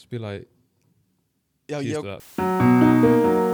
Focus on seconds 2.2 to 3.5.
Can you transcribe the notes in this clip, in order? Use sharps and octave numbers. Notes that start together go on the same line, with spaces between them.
F#3
B2
D#4
A#3
F#3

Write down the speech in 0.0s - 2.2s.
spila í Já, síðustu